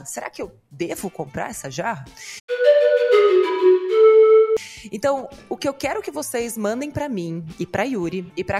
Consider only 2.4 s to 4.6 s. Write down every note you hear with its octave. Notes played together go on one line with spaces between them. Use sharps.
B4
D5
B4
B4
G#4
F#4
E4
F#4
A4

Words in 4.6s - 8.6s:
Então, o que eu quero que vocês mandem para mim e para Yuri e para